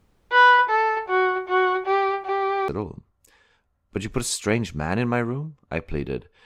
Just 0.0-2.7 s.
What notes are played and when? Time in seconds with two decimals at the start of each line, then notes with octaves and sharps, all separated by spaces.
0.32 B4
0.69 A4
1.09 F#4
1.48 F#4
1.86 G4
2.25 G4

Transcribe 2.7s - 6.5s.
at all. But you put a strange man in my room? I pleaded.